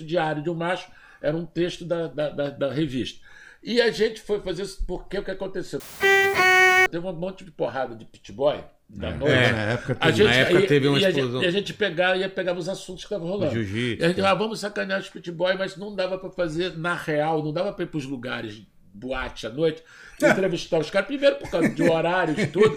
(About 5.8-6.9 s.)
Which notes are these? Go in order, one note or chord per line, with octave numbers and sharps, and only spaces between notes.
G4
F#4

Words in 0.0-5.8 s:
diário de um macho era um texto da, da, da- da revista. E a gente foi fazer isso porque o que aconteceu?